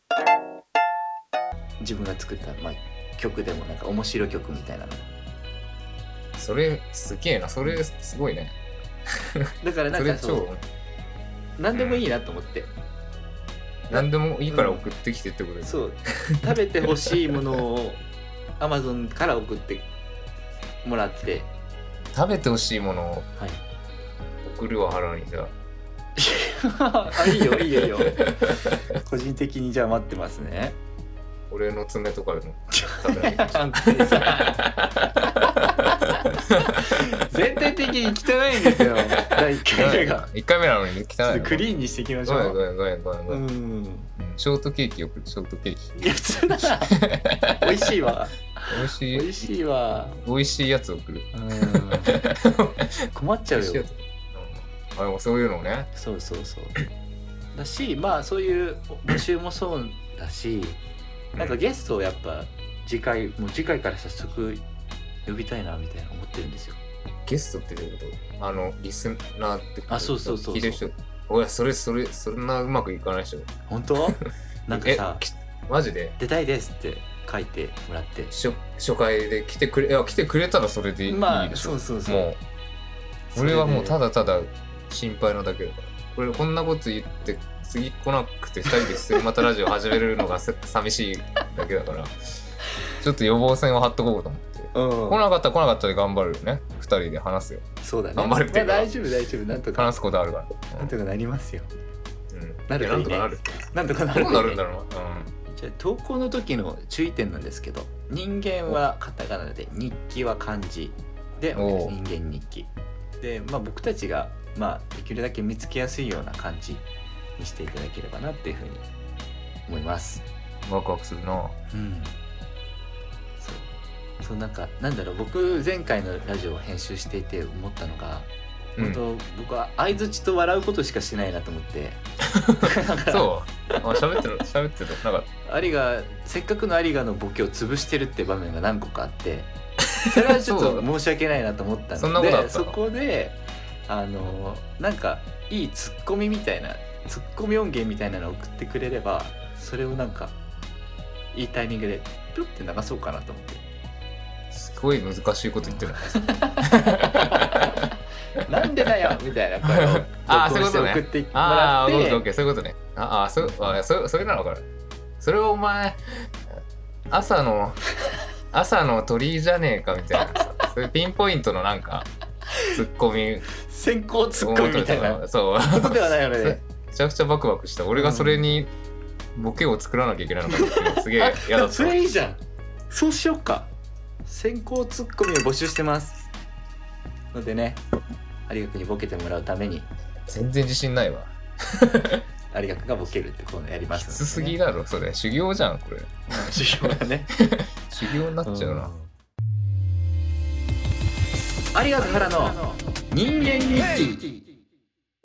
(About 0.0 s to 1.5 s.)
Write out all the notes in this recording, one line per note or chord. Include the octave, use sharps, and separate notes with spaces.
F5
C3 D#3 F#3
F5 A5
F5 A5
F3 D#5 F#5